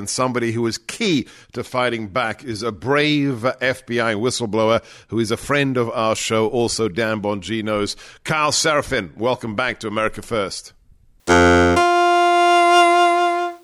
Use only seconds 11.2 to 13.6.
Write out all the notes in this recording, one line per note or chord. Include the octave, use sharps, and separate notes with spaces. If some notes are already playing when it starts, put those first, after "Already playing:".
F2
F4